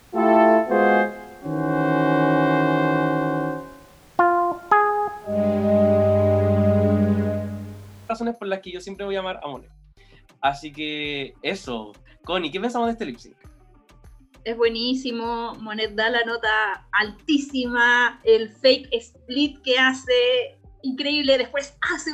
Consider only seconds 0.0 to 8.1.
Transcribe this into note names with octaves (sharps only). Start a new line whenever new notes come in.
A3 E4 F4 G4 A4
G#3 B3 F4 F#4 G#4 C5
D#3 E3 C#4 F#4 C5
F4
G#4
G2 G3 G#3 G4 D#5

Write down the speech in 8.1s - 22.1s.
razones por las que yo siempre voy a amar a Monet. Así que eso. Connie, ¿qué pensamos de este lip sync? Es buenísimo, Monet da la nota altísima, el fake split que hace, increíble, después hace